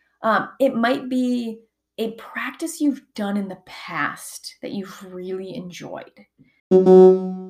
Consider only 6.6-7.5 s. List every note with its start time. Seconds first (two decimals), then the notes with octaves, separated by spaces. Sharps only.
6.71 F#3
6.86 F#3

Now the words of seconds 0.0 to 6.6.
Um, it might be a practice you've done in the past that you've really enjoyed.